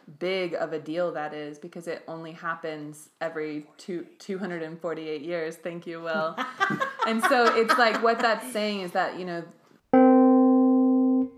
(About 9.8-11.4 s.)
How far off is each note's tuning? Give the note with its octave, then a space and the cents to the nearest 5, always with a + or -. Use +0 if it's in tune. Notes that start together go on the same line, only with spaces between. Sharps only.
C4 -15 A#4 +0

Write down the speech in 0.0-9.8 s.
big of a deal that is because it only happens every two two hundred and forty eight years. Thank you, Will. and so it's like what that's saying is that you know